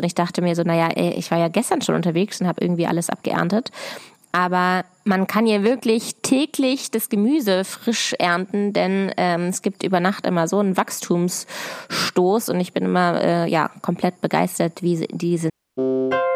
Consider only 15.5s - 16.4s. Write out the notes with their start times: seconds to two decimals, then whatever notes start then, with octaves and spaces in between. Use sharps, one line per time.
15.78 C3
16.11 C5 F5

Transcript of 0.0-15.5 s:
Und ich dachte mir so, naja, ey, ich war ja gestern schon unterwegs und habe irgendwie alles abgeerntet. Aber man kann hier wirklich täglich das Gemüse frisch ernten, denn ähm, es gibt über Nacht immer so einen Wachstumsstoß und ich bin immer äh, ja komplett begeistert, wie diese